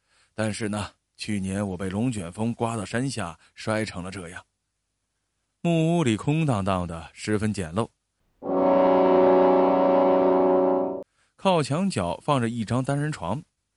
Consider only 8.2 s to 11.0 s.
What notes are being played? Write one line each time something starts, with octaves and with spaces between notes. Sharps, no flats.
E2 G#2 B2 F#3 G3 C#4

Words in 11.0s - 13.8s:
靠墙角放着一张单人床，